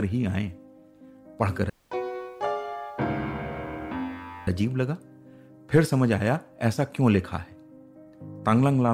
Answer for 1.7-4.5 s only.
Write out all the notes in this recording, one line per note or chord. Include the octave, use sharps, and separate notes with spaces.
F#4 B4
G#4 D5 F5
D#1 C#2 A2 D#3 F4
F2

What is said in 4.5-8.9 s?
अजीब लगा। फिर समझ आया, ऐसा क्यों लिखा है? तांगलंगला